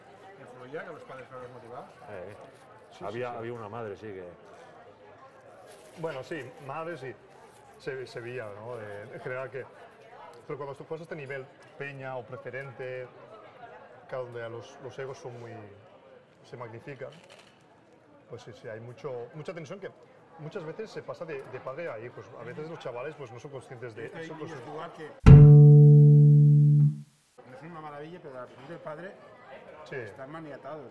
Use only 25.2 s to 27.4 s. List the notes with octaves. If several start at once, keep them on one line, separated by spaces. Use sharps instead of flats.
D3 A3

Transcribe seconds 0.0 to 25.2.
¿Influía que los padres fueran motivados? Eh, había, había una madre, sí, que... Bueno, sí, madre sí. Se, se veía, ¿no? Eh, en general que. Pero cuando tú juegas a este nivel peña o preferente, que donde los, los egos son muy. se magnifican, pues sí, sí, hay mucho, mucha tensión que muchas veces se pasa de, de padre a hijos. A veces los chavales pues no son conscientes de Este son niño conscientes- jugar que